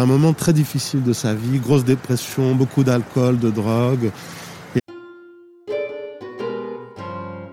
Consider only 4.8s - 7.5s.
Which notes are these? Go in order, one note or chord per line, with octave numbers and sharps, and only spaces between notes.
F4
G#4 A4 C5 D5
D4
B3 F#4
B2 G#3 B3 G4 A#4
G2 C#3 F3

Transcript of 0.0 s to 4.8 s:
un moment très difficile de sa vie, grosse dépression, beaucoup d'alcool, de drogue. Et